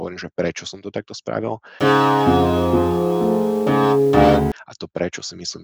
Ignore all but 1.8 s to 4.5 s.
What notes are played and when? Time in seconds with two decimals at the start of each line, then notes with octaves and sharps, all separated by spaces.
1.81 G#2 C#3
2.26 F2
2.73 F3
3.20 A3
3.66 G#2 C#3
4.13 D2 G2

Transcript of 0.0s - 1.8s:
hovorím, že prečo som to takto spravil